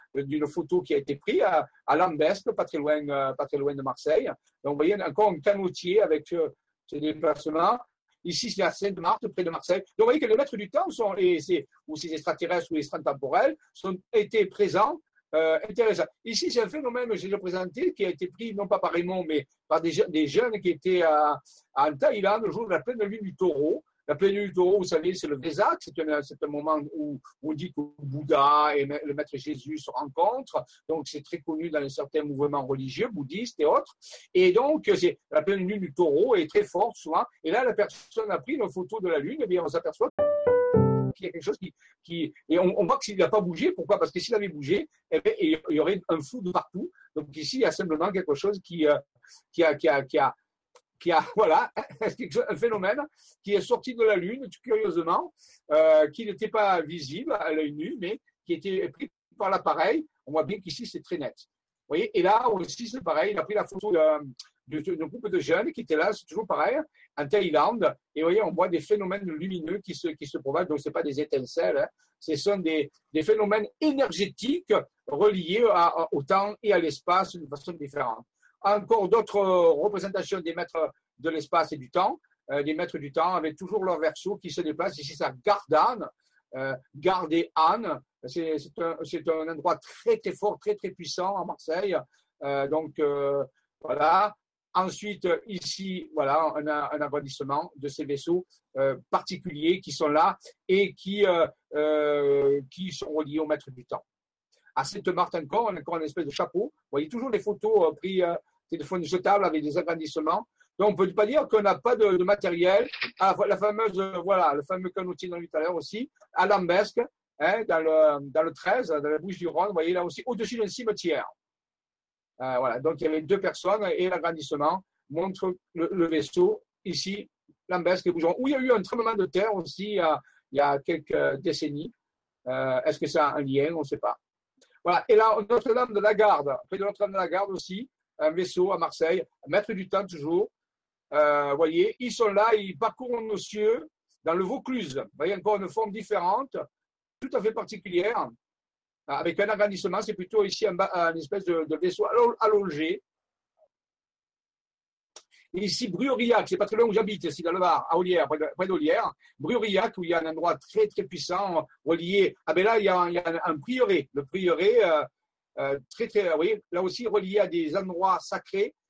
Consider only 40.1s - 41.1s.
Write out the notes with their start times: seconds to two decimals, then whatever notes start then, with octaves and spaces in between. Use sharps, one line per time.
40.19 D5
40.47 B4
40.74 C3 G3 A4